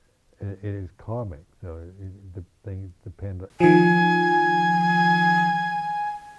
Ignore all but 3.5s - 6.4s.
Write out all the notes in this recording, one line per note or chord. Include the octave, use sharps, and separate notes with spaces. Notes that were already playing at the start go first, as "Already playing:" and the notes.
D#3 F3 G#5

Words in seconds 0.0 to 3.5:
it is karmic. So it, the things depend.